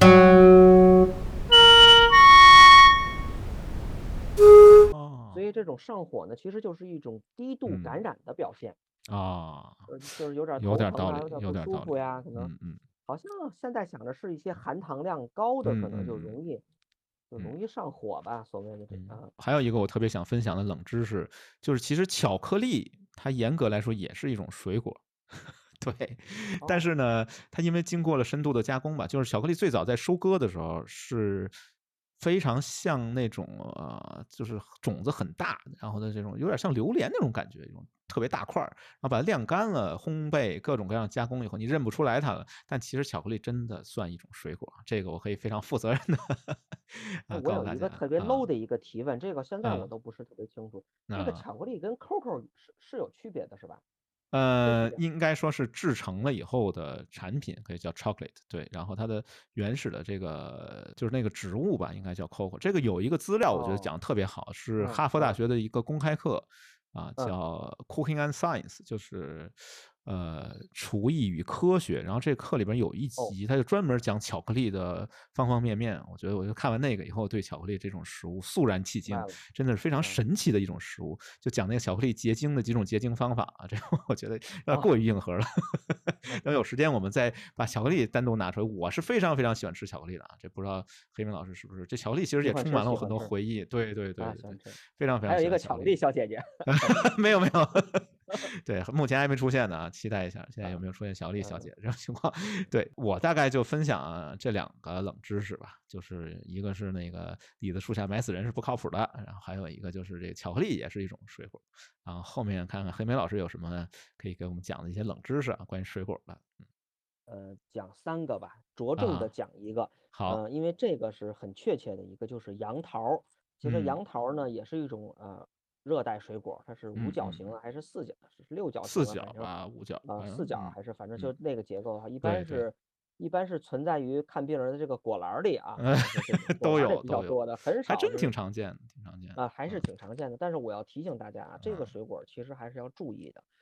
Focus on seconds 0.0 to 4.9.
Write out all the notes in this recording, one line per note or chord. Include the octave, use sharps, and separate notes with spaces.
F#3
A#4 F#7
C#6 A#6
G#4